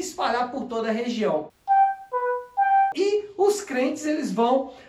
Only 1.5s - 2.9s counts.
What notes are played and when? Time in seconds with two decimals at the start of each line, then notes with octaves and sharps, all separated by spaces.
1.69 G5
2.13 B4
2.58 G5